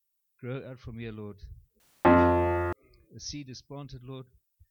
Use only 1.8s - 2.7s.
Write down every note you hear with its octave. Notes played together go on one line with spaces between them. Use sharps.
F2